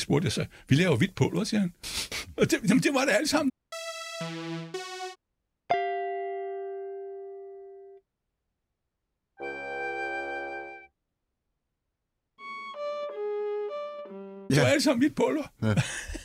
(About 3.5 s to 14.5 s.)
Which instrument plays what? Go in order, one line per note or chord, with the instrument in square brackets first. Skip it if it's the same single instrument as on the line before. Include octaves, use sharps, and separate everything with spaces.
[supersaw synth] E5
E3
F#4
[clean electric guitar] G4 F5
[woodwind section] C#2 G5
[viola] C#6
D5
G#4
D5
G3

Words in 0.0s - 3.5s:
Spurgte jeg så. Vi laver hvidt pulver, siger han. Og det, jamen, det var det alle sammen.